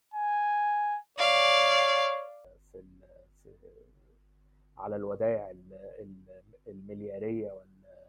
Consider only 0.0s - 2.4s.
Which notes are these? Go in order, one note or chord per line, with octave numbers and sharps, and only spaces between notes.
G#5
C#5 D5 F5